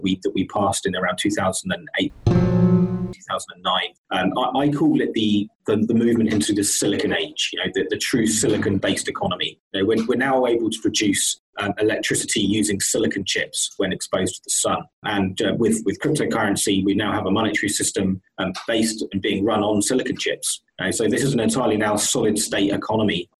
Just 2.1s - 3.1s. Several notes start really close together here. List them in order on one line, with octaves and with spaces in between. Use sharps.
A#2 F3 F#3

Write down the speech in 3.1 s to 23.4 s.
2009. Um, I, I, call it the, the, the movement into the silicon age. You know, the, the true silicon based economy. You know, we're, we're now able to produce um, electricity using silicon chips when exposed to the sun. And uh, with, with cryptocurrency, we now have a monetary system um, based and being run on silicon chips. Uh, so this is an entirely now solid state economy,